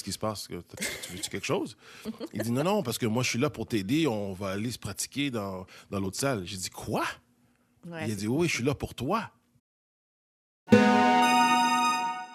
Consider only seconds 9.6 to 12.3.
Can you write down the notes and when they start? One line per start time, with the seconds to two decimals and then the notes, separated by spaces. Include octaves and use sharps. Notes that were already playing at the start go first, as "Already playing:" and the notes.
10.72 G#3 B3 F#5 A#5
11.22 D#6